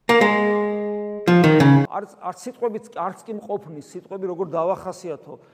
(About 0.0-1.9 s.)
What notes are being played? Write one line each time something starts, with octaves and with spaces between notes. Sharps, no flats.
A#3
G#3
F3
D#3
C#3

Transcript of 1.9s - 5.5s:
არ სიტყვებით არც კი მყოფნის სიტყვები როგორ დავახასიათო